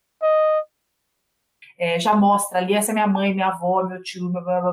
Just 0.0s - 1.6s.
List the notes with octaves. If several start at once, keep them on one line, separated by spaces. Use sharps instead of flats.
D#5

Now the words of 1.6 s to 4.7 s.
é, já mostra ali, essa é minha mãe, minha avó, meu tio, blá, blá, blá,